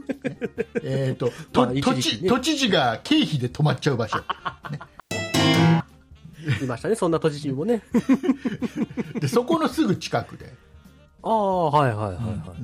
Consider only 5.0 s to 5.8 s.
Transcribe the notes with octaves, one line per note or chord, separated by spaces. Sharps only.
E5
D#3 A#3 C4 E4
A#2 E3 G3